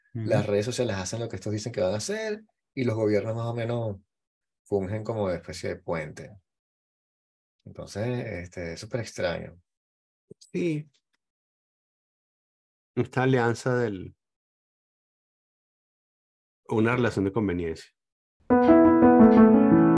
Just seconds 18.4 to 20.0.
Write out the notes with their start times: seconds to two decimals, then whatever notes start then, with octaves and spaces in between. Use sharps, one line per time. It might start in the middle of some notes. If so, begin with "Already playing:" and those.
18.50 B3
18.68 E4
18.85 E4
19.02 B3
19.19 A3
19.37 A3
19.54 C#4
19.71 E3